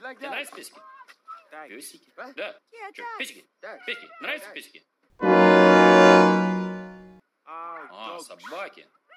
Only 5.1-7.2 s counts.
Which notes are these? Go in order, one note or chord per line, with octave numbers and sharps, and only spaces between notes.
F#3 A#3 C#4 D#4 F4 B4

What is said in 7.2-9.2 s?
А, собаки.